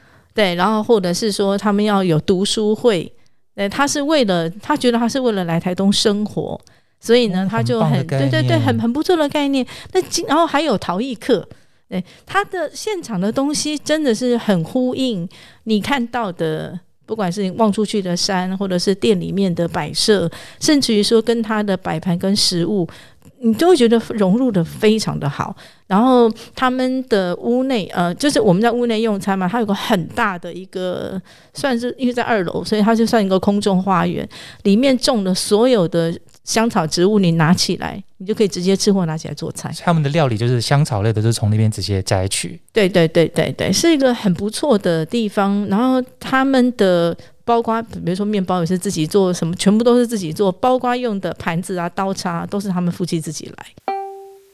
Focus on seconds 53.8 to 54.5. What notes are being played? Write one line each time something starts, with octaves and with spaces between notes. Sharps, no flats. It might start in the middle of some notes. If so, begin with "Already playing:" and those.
G4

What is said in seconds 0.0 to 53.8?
对，然后或者是说他们要有读书会，对，他是为了他觉得他是为了来台东生活，所以呢，哦他就很对对对，很很不错的概念。那今然后还有陶艺课，对，他的现场的东西真的是很呼应你看到的。不管是望出去的山，或者是店里面的摆设，甚至于说跟他的摆盘跟食物，你都会觉得融入的非常的好。然后他们的屋内，呃，就是我们在屋内用餐嘛，它有个很大的一个，算是因为在二楼，所以它就算一个空中花园，里面种的所有的香草植物，你拿起来，你就可以直接吃或拿起来做菜。他们的料理就是香草类的，就是从那边直接摘取。对对对对对，是一个很不错的地方。然后他们的包括比如说面包也是自己做，什么全部都是自己做，包括用的盘子啊、刀叉都是他们夫妻自己来。